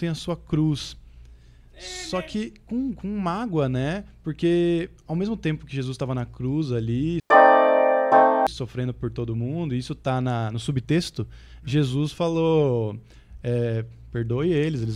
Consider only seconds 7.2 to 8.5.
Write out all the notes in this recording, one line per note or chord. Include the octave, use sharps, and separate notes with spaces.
A3 C4 D#4 D5
A3 C4 D#4